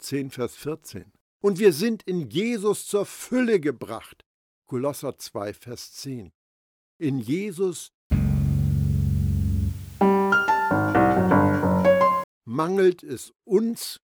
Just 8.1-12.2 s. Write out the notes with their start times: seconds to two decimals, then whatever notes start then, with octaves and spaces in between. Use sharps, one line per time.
8.11 F#1 C#2 A2
10.01 G3
10.32 F6
10.48 A5
10.71 G#1
10.95 C2
11.17 F#2
11.31 G1
11.63 F#1
11.85 C#5
12.01 C6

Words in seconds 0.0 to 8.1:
10, Vers 14. Und wir sind in Jesus zur Fülle gebracht. Kolosser 2, Vers 10. In Jesus